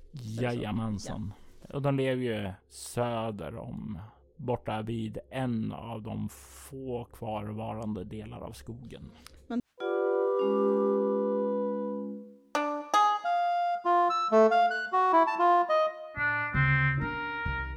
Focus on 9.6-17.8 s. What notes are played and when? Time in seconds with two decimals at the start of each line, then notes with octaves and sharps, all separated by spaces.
9.80 F4 G4 B4 D5 F#5
10.37 G#3 C#4 F4
12.55 D4
12.94 G#4
13.25 F5
13.85 F4
14.10 E6
14.32 A3
14.51 F5
14.70 F#6
14.92 F#4
15.13 E4
15.27 A5
15.39 F4
15.69 D#5
16.17 A2 D4
16.54 D2 C#3 C4
17.01 C#4 D4 A#4
17.45 C2 D#3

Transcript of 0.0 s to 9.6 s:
Jajamensan. Och de lever ju söder om borta vid en av de få kvarvarande delar av skogen. Men